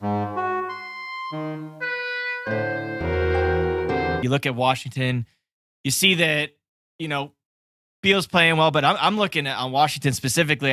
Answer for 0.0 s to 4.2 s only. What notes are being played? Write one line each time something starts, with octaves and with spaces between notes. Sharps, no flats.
G#2
F#4
C6
D#3
B4
A2 D3 C5
E2 C#3 F#4 A#4
G5
D3 C4 G4 C5